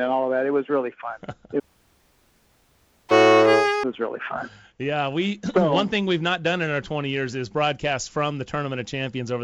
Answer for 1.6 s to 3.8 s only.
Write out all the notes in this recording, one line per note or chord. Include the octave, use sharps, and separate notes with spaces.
A2 F#4
G#4